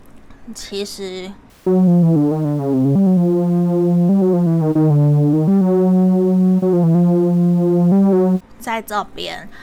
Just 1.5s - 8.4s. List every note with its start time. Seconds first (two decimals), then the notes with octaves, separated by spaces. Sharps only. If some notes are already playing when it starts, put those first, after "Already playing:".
1.66 F#3
1.87 F3
2.02 E3
2.16 D3
2.31 D#3
2.45 D3
2.59 C#3
2.74 C3
2.85 C#3
2.95 G3
3.06 F#3
3.17 F3
4.09 G3
4.22 F#3
4.33 F3
4.46 E3
4.61 D#3
4.75 D#3
4.90 D3
5.33 D#3
5.48 G3
5.61 F#3
6.62 F#3
6.73 F3
6.83 E3
6.95 F3
7.92 G3
8.13 F#3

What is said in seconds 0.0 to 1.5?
其实